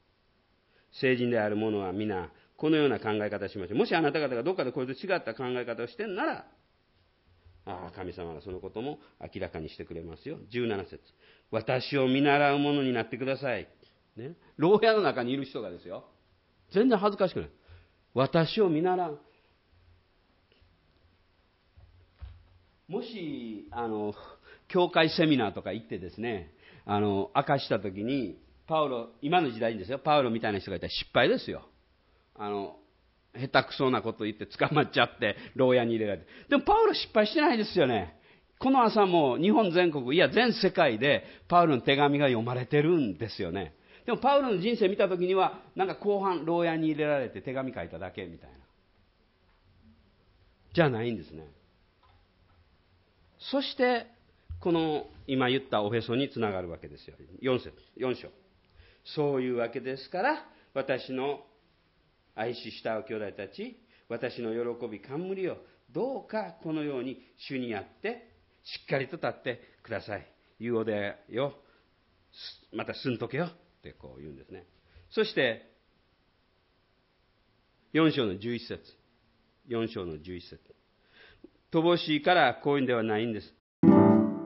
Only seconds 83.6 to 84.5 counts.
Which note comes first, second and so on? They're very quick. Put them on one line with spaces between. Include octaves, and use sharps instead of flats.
E3 G3 D4 A2